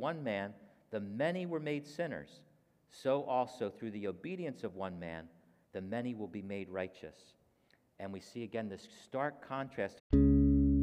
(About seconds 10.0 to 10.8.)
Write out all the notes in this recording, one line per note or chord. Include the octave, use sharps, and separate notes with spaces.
C#2 C#3